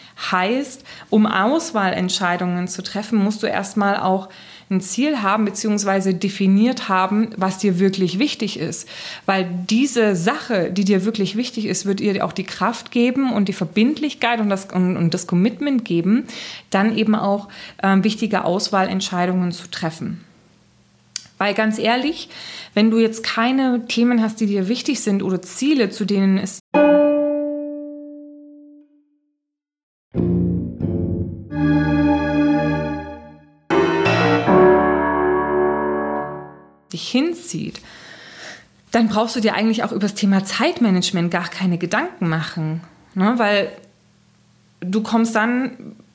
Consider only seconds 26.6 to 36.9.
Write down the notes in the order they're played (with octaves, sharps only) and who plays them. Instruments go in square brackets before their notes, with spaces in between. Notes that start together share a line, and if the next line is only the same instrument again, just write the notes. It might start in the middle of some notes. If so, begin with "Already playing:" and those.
[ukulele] D4 G#5
[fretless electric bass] A#1 F2 C3
G1 F2 A2
[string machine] D#2 D4 G#5
[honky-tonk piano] F#2 E3 [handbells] C#4 F4 G4
[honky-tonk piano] A#1 E7
[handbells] D4 A#4
[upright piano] D2 D3 F#3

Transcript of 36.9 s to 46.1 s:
dich hinzieht, dann brauchst du dir eigentlich auch über das Thema Zeitmanagement gar keine Gedanken machen. Ne? Weil du kommst dann